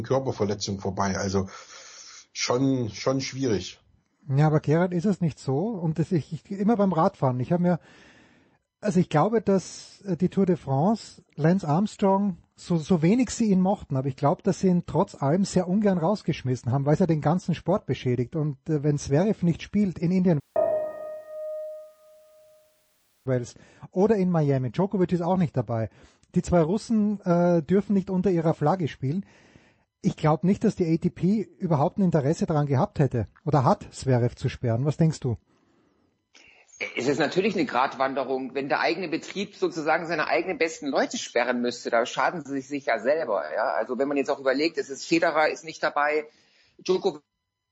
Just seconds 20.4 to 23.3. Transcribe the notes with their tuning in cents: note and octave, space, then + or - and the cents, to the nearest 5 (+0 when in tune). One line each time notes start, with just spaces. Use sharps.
D#5 -15